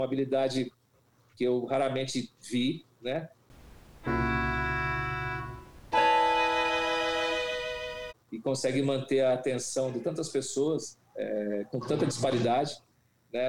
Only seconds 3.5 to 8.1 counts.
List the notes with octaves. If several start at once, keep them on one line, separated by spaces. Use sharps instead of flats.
C2 A#2 C#3 E4 F#4
E4 B4 C#5 D#5 G#5 A5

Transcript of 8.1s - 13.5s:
e consegue manter a atenção de tantas pessoas é, com tanta disparidade, né,